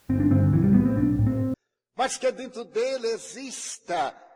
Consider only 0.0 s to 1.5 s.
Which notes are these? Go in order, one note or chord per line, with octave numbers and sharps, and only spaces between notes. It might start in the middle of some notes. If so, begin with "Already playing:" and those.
G1 C4
D4
G2 D3 C4
D3
B1 E3
G3
A2 B3
C4
B1 D4
A2
C4